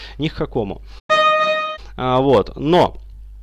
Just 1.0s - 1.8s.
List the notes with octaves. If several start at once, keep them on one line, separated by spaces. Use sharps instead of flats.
D#5
D#5